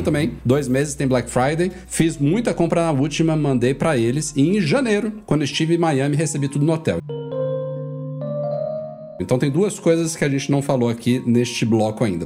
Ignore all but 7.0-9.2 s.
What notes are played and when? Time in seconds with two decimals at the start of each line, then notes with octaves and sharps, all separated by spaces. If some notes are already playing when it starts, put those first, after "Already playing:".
Already playing: D3
7.09 C4 A#4
7.32 D3 C5
7.54 D3
7.76 C4
7.99 D3
8.21 A3 D5
8.43 D#3 F5
8.51 D#5